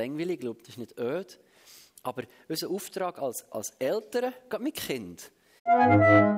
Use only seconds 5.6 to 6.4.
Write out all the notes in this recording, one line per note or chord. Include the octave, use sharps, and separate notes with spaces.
B3 F5
G#5
G#2 F5
G#2 E5
G#3